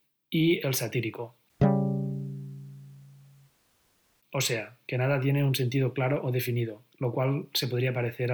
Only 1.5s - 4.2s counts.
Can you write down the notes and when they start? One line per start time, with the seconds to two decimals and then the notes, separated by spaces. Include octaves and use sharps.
1.61 C#3 G3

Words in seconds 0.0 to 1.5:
Y el satírico,